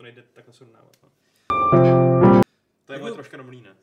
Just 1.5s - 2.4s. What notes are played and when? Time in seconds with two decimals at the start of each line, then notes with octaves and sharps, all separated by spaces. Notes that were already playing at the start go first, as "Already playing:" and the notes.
Already playing: D6
1.72 C3 F3 C4
2.21 A#2 G3 C4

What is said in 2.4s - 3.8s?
To je Jako- moje troška nomlína.